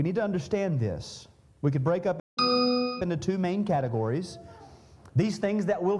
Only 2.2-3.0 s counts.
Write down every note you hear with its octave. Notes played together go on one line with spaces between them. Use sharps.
B3 D#6